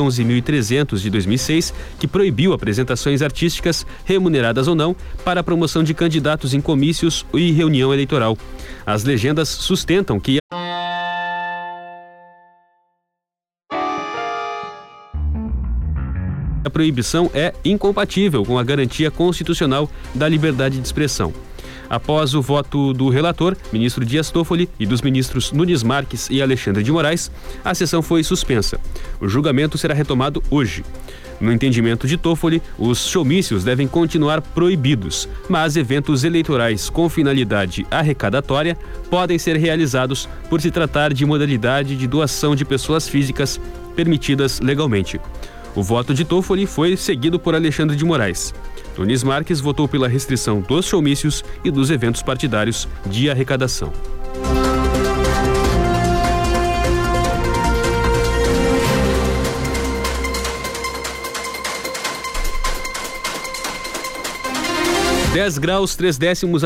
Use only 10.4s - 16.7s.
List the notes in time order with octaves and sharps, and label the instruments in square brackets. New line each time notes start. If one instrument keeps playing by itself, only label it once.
[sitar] F3 [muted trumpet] A5
[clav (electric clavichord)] D4 E4 F#4 [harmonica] G#4 D5 D6
[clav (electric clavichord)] A#4 F5
[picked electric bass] D2
A3
B1
A#1
D#2
C2
F#2
C#2
G#1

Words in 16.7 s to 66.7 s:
a proibição é incompatível com a garantia constitucional da liberdade de expressão. Após o voto do relator, ministro Dias Toffoli, e dos ministros Nunes Marques e Alexandre de Moraes, a sessão foi suspensa. O julgamento será retomado hoje. No entendimento de Toffoli, os showmícios devem continuar proibidos, mas eventos eleitorais com finalidade arrecadatória podem ser realizados por se tratar de modalidade de doação de pessoas físicas permitidas legalmente. O voto de Toffoli foi seguido por Alexandre de Moraes. Nunes Marques votou pela restrição dos showmícios e dos eventos partidários de arrecadação. Dez graus, três décimos